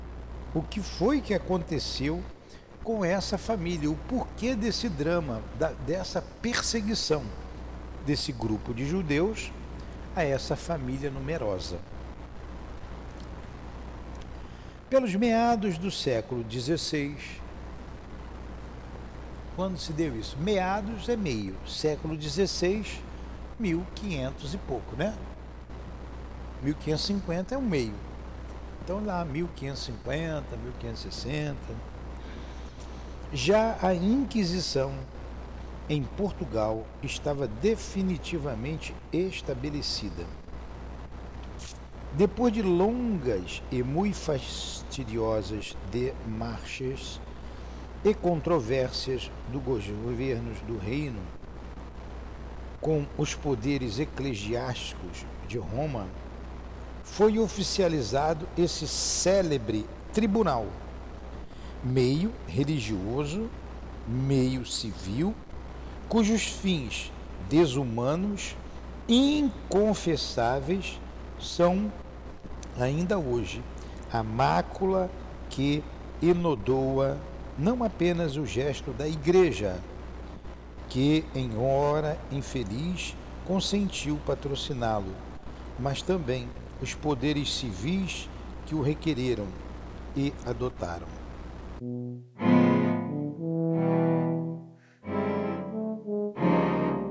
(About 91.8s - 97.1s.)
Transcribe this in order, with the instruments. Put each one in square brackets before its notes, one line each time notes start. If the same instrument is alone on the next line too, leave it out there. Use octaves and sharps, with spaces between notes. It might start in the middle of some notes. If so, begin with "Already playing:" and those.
Already playing: [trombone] B2
[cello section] A2 F3 G#3 B3 [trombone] C#3
[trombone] D3
E3
[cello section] B2 G3 B3
[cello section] F#2 D3 G3 C4 E4 [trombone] G#3
[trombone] A3
G#3
[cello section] D2 C#3 F3 A#3 D#4 [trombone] G3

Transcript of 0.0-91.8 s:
o que foi que aconteceu com essa família, o porquê desse drama, da, dessa perseguição desse grupo de judeus a essa família numerosa. Pelos meados do século XVI, quando se deu isso? Meados é meio, século XVI, 1500 e pouco, né? 1550 é um meio. Então lá 1550, 1560. Já a Inquisição em Portugal estava definitivamente estabelecida. Depois de longas e muito fastidiosas demarches e controvérsias dos governos do reino. Com os poderes eclesiásticos de Roma, foi oficializado esse célebre tribunal, meio religioso, meio civil, cujos fins desumanos, inconfessáveis, são ainda hoje a mácula que enodoa não apenas o gesto da igreja, que em hora infeliz consentiu patrociná-lo, mas também os poderes civis que o requereram e adotaram.